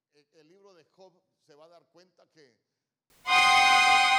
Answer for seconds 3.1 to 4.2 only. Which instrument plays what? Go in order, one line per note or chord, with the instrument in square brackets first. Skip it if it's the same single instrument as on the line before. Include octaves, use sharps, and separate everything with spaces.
[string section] F#5 G5 C6 D#6